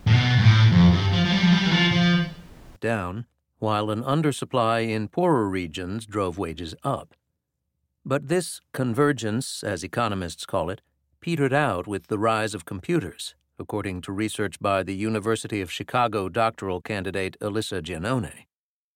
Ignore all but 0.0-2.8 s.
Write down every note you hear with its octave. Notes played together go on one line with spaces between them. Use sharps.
A2
B2
G2
A2
F2
G2
F3
F3
G3
F3
G3
E3
F3
F3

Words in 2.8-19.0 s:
down, while an undersupply in poorer regions drove wages up. But this convergence, as economists call it, petered out with the rise of computers, according to research by the University of Chicago doctoral candidate Elisa Giannone.